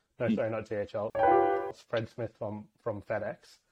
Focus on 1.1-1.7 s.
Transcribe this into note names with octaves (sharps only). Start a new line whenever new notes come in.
F4 G4 B4 C#5 G5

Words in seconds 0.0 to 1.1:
No, mm. sorry, not DHL.